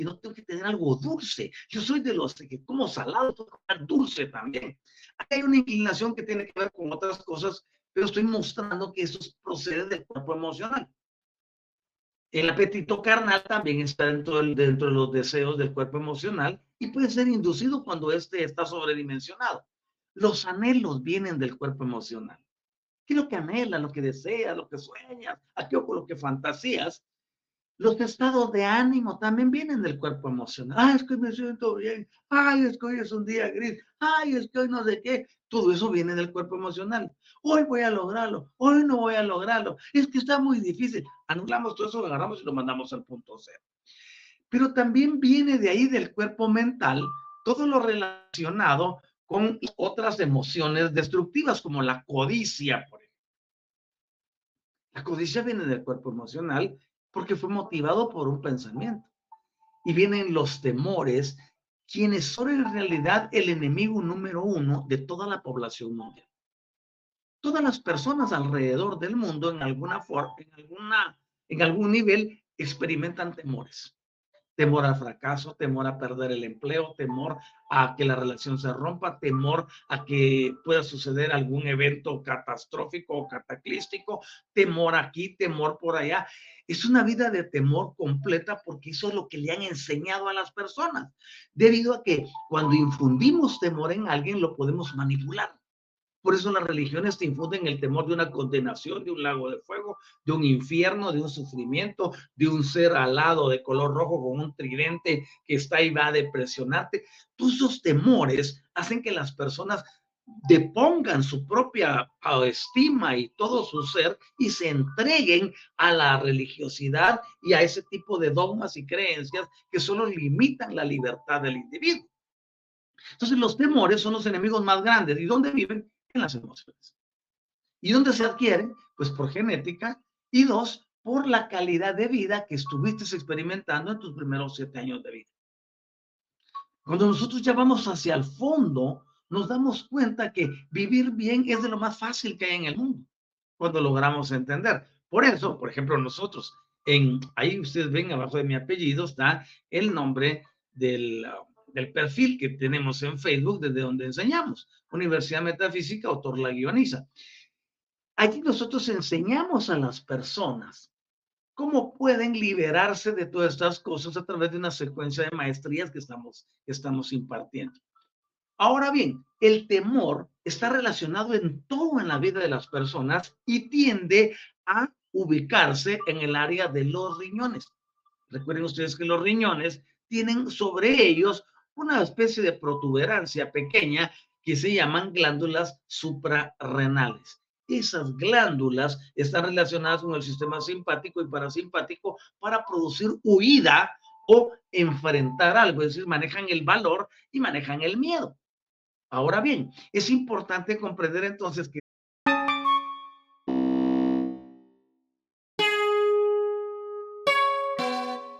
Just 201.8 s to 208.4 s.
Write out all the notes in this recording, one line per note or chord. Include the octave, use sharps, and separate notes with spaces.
C#4 A5 D#6
D6
C#6
C2
G#4
C#5
B3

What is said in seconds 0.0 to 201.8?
no tengo que tener algo dulce. Yo soy de los que como salado, tengo que comer dulce también. hay una inclinación que tiene que ver con otras cosas, pero estoy mostrando que eso procede del cuerpo emocional. El apetito carnal también está dentro, del, dentro de los deseos del cuerpo emocional y puede ser inducido cuando éste está sobredimensionado. Los anhelos vienen del cuerpo emocional. ¿Qué es lo que anhelas, lo que deseas, lo que sueñas, aquello lo que fantasías? Los estados de ánimo también vienen del cuerpo emocional. Ay, es que me siento bien. Ay, es que hoy es un día gris. Ay, es que hoy no sé qué. Todo eso viene del cuerpo emocional. Hoy voy a lograrlo. Hoy no voy a lograrlo. Es que está muy difícil. Anulamos todo eso, lo agarramos y lo mandamos al punto cero. Pero también viene de ahí del cuerpo mental todo lo relacionado con otras emociones destructivas como la codicia, por la codicia viene del cuerpo emocional porque fue motivado por un pensamiento. Y vienen los temores, quienes son en realidad el enemigo número uno de toda la población mundial. Todas las personas alrededor del mundo en alguna forma, en alguna, en algún nivel experimentan temores temor al fracaso, temor a perder el empleo, temor a que la relación se rompa, temor a que pueda suceder algún evento catastrófico o cataclístico, temor aquí, temor por allá. Es una vida de temor completa porque eso es lo que le han enseñado a las personas, debido a que cuando infundimos temor en alguien lo podemos manipular. Por eso las religiones te infunden el temor de una condenación, de un lago de fuego, de un infierno, de un sufrimiento, de un ser alado de color rojo con un tridente que está ahí va a depresionarte. Todos esos temores hacen que las personas depongan su propia estima y todo su ser y se entreguen a la religiosidad y a ese tipo de dogmas y creencias que solo limitan la libertad del individuo. Entonces los temores son los enemigos más grandes. ¿Y dónde viven? En las emociones. ¿Y dónde se adquieren? Pues por genética y dos, por la calidad de vida que estuviste experimentando en tus primeros siete años de vida. Cuando nosotros ya vamos hacia el fondo, nos damos cuenta que vivir bien es de lo más fácil que hay en el mundo, cuando logramos entender. Por eso, por ejemplo, nosotros, en, ahí ustedes ven abajo de mi apellido está el nombre del, del perfil que tenemos en Facebook desde donde enseñamos, Universidad Metafísica, autor la guioniza. Allí nosotros enseñamos a las personas cómo pueden liberarse de todas estas cosas a través de una secuencia de maestrías que estamos, que estamos impartiendo. Ahora bien, el temor está relacionado en todo en la vida de las personas y tiende a ubicarse en el área de los riñones. Recuerden ustedes que los riñones tienen sobre ellos una especie de protuberancia pequeña que se llaman glándulas suprarrenales. Esas glándulas están relacionadas con el sistema simpático y parasimpático para producir huida o enfrentar algo, es decir, manejan el valor y manejan el miedo. Ahora bien, es importante comprender entonces que